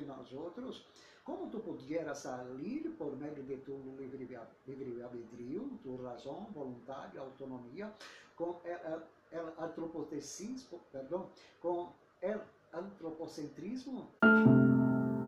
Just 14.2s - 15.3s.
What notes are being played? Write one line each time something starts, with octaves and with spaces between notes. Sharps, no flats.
A3 F6
C3